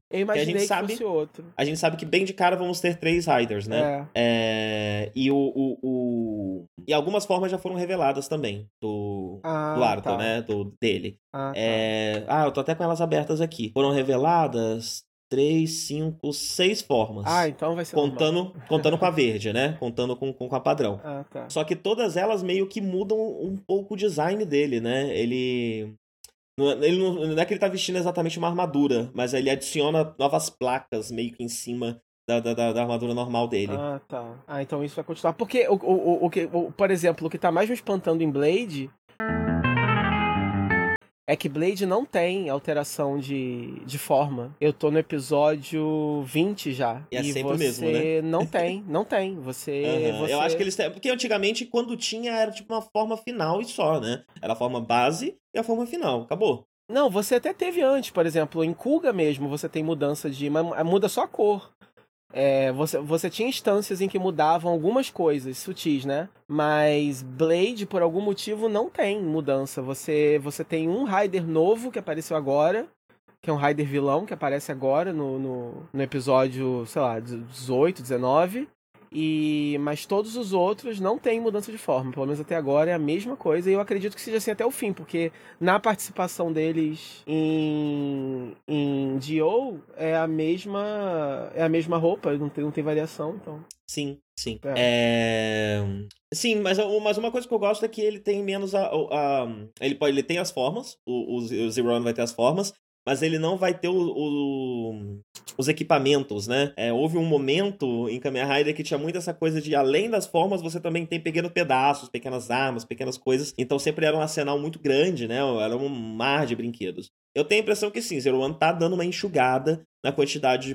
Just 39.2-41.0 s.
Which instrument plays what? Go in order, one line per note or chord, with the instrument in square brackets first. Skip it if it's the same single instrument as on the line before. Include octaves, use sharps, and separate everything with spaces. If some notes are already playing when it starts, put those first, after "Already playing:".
Already playing: [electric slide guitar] A3
E2
E2
B2 C5
A#4
G#3
A4
G#4
E2 G4
G#4
E2
G2
G2
F2 A4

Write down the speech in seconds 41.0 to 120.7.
é que Blade não tem alteração de, de forma. Eu tô no episódio 20 já. E é e sempre o mesmo, né? Não tem, não tem. Você, uhum. você, Eu acho que eles têm. Porque antigamente, quando tinha, era tipo uma forma final e só, né? Era a forma base e a forma final. Acabou. Não, você até teve antes, por exemplo, em Kuga mesmo, você tem mudança de. Mas muda só a cor. É, você, você tinha instâncias em que mudavam algumas coisas sutis, né? Mas Blade, por algum motivo, não tem mudança. Você, você tem um Rider novo que apareceu agora, que é um Rider vilão que aparece agora no, no, no episódio, sei lá, 18, 19. E mas todos os outros não têm mudança de forma, pelo menos até agora é a mesma coisa e eu acredito que seja assim até o fim, porque na participação deles em em Dio é a mesma é a mesma roupa, não tem, não tem variação, então. Sim, sim. É. É... Sim, mas, mas uma coisa que eu gosto é que ele tem menos a. a, a ele, pode, ele tem as formas, o, o, o Zero vai ter as formas, mas ele não vai ter o, o, os equipamentos, né? É, houve um momento em Kamen Rider que tinha muito essa coisa de, além das formas, você também tem pequenos pedaços, pequenas armas, pequenas coisas. Então sempre era um arsenal muito grande, né? Era um mar de brinquedos. Eu tenho a impressão que sim, Zero One tá dando uma enxugada na quantidade de